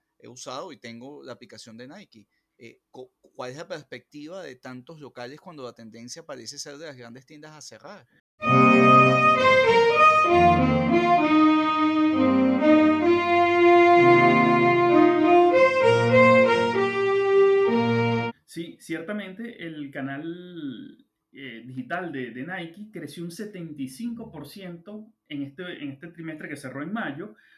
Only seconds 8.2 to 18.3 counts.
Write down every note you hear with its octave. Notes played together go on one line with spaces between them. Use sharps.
C3 G3 A#3 D#5
C5
A#4
D#5
F2 D#3 A#3 F4
C4
F4
D#4
G2 G3 A#3 C4
D#4
F4
C3 D#3 A#3
D#4
F4
C5
A#2 A#3 A#4
C5
A#4
G4
A#2 A#3 A#4